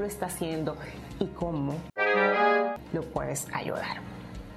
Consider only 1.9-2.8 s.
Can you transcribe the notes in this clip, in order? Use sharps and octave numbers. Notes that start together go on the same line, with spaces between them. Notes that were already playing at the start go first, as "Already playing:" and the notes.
G#2 G4
G#4
G3 G4
G3 G#3 A#3 G#4